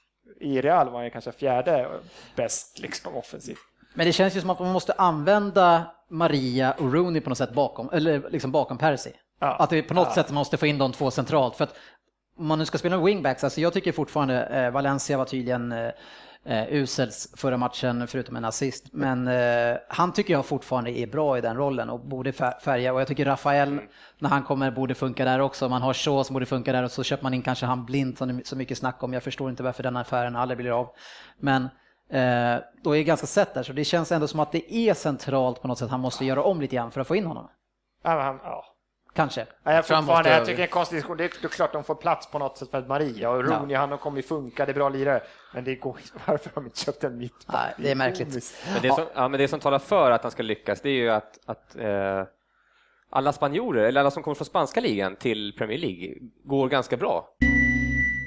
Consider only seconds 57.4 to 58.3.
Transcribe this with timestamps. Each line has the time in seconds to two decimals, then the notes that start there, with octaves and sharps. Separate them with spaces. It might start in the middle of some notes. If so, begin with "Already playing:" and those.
57.42 C2 B3 C#4 B6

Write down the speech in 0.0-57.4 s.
i Real var han kanske fjärde bäst liksom offensivt. Men det känns ju som att man måste använda Maria och Rooney på något sätt bakom, eller liksom bakom Percy. Ja. Att det på något Ja. sätt måste få in de två centralt. För att om man nu ska spela wingbacks, alltså jag tycker fortfarande eh, Valencia var tydligen eh, eh, usels förra matchen förutom en assist. Men eh, han tycker jag fortfarande är bra i den rollen och borde fär- färga. Och jag tycker Rafael, när han kommer, borde funka där också. Man har Shaw som borde funka där och så köper man in kanske han blind som det är så mycket snack om. Jag förstår inte varför den affären aldrig blir av. Men eh, då är det ganska sett där, så det känns ändå som att det är centralt på något sätt. Han måste göra om lite grann för att få in honom. Ja, han, ja. Kanske. Ja, jag, måste- jag tycker det är en konstig diskussion. Det är, det är klart de får plats på något sätt för att Maria och Rooney, han kommer ju funka, det är bra lirare. Men det går varför har de inte köpt en mittback? Nej, det är märkligt. Men det, som, ja, men det som talar för att han ska lyckas, det är ju att, att eh, alla spanjorer, eller alla som kommer från spanska ligan till Premier League, går ganska bra